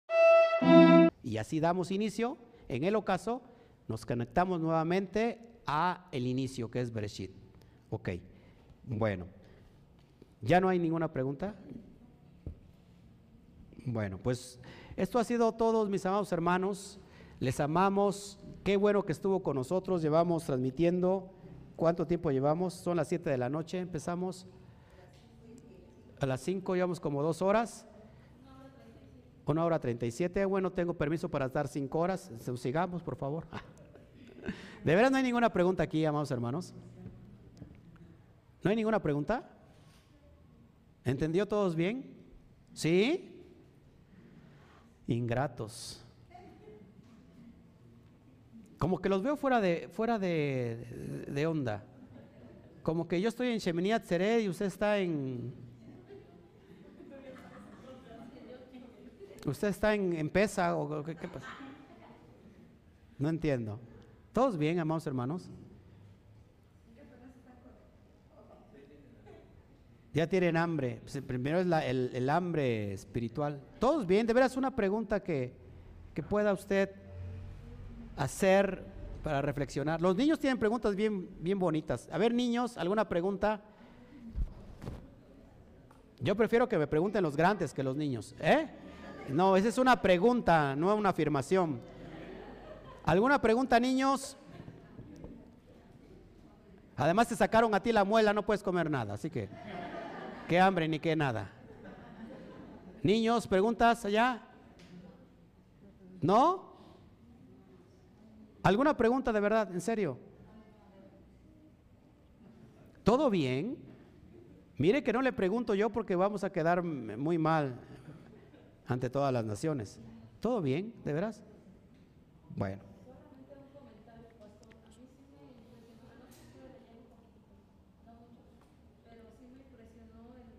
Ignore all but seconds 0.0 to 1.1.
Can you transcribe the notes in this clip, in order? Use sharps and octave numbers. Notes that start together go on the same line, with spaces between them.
E5
F3 B3 C4 E4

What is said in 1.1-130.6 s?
Y así damos inicio, en el ocaso nos conectamos nuevamente a el inicio, que es Bereshit. Ok, bueno. ¿Ya no hay ninguna pregunta? Bueno, pues esto ha sido todo, mis amados hermanos. Les amamos. Qué bueno que estuvo con nosotros. Llevamos transmitiendo. ¿Cuánto tiempo llevamos? Son las 7 de la noche. Empezamos. A las 5 llevamos como dos horas. Una hora 37. Bueno, tengo permiso para estar cinco horas. Sigamos, por favor. ¿De veras no hay ninguna pregunta aquí, amados hermanos? ¿No hay ninguna pregunta? ¿Entendió todos bien? ¿Sí? Ingratos. Como que los veo fuera de, fuera de, onda. Como que yo estoy en Sheminiat Sered y usted está en. ¿Usted está en, en Pesa o qué, qué pasa? No entiendo. ¿Todos bien, amados hermanos? Ya tienen hambre. Pues, primero es el, hambre espiritual. Todos bien, de veras una pregunta que, que pueda usted hacer para reflexionar. Los niños tienen preguntas bien, bien bonitas. A ver, niños, ¿alguna pregunta? Yo prefiero que me pregunten los grandes que los niños. ¿Eh? No, esa es una pregunta, no una afirmación. ¿Alguna pregunta, niños? Además te sacaron a ti la muela, no puedes comer nada, así que qué hambre ni qué nada. Niños, preguntas allá. ¿No? ¿Alguna pregunta de verdad? ¿En serio? ¿Todo bien? Mire que no le pregunto yo porque vamos a quedar muy mal ante todas las naciones. ¿Todo bien? ¿De veras? Bueno.